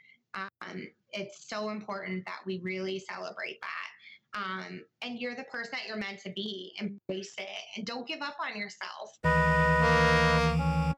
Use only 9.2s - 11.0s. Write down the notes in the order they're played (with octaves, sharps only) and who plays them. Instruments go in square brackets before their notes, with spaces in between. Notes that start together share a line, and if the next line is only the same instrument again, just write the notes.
[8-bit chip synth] D2 D#3 E3 [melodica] B4 D#5
[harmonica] A#3
[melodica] C#4